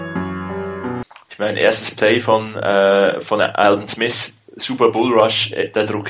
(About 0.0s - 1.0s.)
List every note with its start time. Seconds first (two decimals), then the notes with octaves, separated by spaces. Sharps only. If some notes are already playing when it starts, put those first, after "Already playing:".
Already playing: F#2 E3 C#5
0.15 F#2
0.49 G3
0.84 B2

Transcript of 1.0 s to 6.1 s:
Ich meine, erstes Play von, äh, von Alden Smith, Super Bull Rush, äh, der Druck